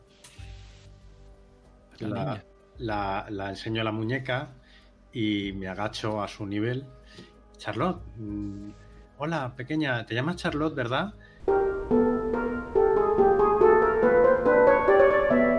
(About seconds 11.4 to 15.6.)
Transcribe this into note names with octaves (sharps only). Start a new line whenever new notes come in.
G4 A#4
B3 A4
B3 A#4
G4 A4
G#4
A#3 G4
G#4
F#4 A4
A#4
A#3 B4
C5
D4 B4
C#5
G4 D5
C#5
D5
B3 E5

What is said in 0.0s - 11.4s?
La La, niña. La- enseño la muñeca y me agacho a su nivel. Charlotte, mm, hola pequeña, te llamas Charlotte, ¿verdad?